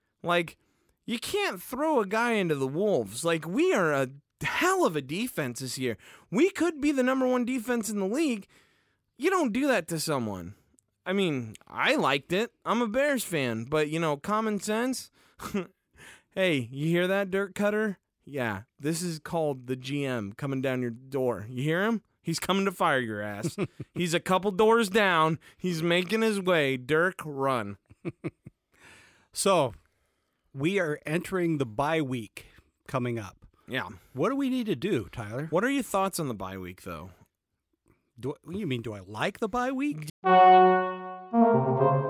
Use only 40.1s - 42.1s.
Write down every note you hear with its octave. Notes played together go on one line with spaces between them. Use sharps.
F#3 F#4
A#3
A3 A#4
C3
C3
C#3 C5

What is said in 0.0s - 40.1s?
Like, you can't throw a guy into the wolves. Like, we are a hell of a defense this year. We could be the number one defense in the league. You don't do that to someone. I mean, I liked it. I'm a Bears fan, but you know, common sense. hey, you hear that, Dirk Koetter? Yeah, this is called the GM coming down your door. You hear him? He's coming to fire your ass. He's a couple doors down. He's making his way. Dirk, run. So, we are entering the bye week coming up. Yeah. What do we need to do, Tyler? What are your thoughts on the bye week, though? Do you mean do I like the bye week?